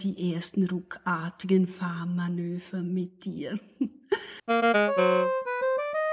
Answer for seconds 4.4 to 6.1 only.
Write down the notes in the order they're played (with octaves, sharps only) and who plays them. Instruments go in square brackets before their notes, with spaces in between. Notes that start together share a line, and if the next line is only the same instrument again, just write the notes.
[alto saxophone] A#3
A#3
G#3
[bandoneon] C#5
[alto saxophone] F#3 [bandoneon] C5
[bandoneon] B4
C5
D5
D#5